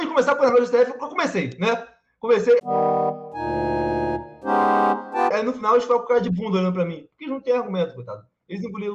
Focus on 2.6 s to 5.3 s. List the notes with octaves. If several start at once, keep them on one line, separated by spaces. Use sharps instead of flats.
D#3 G3 B3
D2 A#2 D#4 G#5
G#3 B3 C#4 D#4 G4 C5
B3 F4 G4 B4 G5 A5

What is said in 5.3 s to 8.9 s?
aí no final eles ficaram com cara de bunda olhando pra mim, porque eles não têm argumento, coitado. Eles engoliram